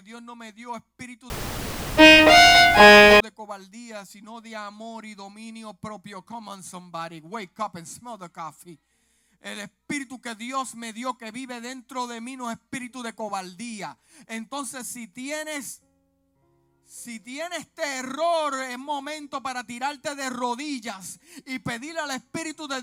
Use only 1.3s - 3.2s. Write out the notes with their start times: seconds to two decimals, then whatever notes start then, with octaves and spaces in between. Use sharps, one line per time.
1.98 D#4
2.28 F5 F#5
2.76 G#3 G#5